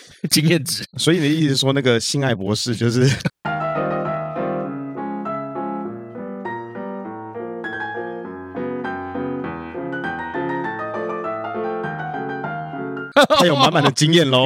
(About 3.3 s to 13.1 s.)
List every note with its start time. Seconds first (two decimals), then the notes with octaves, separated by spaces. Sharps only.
3.45 D#2 F5 F6
3.60 E5 E6
3.75 D#3 G3 C4 F4 D#5 D#6
3.90 D#5 D#6
4.05 D#2 E5 E6
4.35 D#3 G3 C4 F4
4.65 C#3
4.95 F3 G#3 C#4
5.25 C#3 E5 E6
5.55 F3 G#3 C#4
5.85 A#2
6.15 G3 B3
6.45 A#2 A#5 A#6
6.75 G3 B3
7.05 A2
7.35 F3 A#3
7.64 A2 G#6
7.73 G6
7.80 G#5 G#6
7.94 F3 A#3
8.24 F#2
8.55 C#3 F#3 B3
8.84 F#2 G5 G6
9.14 C#3 F#3 B3
9.44 E2
9.74 C#3 F3
9.93 F#6
10.04 E2 G5 G6
10.19 A#5 A#6
10.34 C#3 F3 A5 A6
10.49 A#5 A#6
10.64 A2 A5 A6
10.79 D#5 D#6
10.94 F3 A3 D5 D6
11.09 D5 D6
11.24 A2 E5 E6
11.44 F5 F6
11.54 F3 A3
11.64 G5 G6
11.83 D#2 G5 G6
11.99 F#5 F#6
12.14 C#3 F#3 A3 G5 G6
12.29 G5 G6
12.44 D#2 F5 F6
12.73 C#3 F#3 A3
12.97 F6